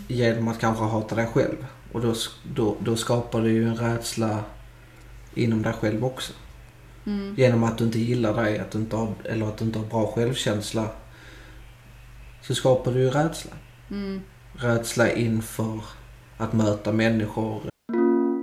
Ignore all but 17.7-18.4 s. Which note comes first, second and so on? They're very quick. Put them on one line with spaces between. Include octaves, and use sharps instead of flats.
A#3 F4 C#4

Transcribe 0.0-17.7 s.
genom att kanske hata dig själv. Och då, då, då skapar du ju en rädsla inom dig själv också. Mm. Genom att du inte gillar dig att du inte har, eller att du inte har bra självkänsla. Så skapar du ju rädsla. Mm. Rädsla inför att möta människor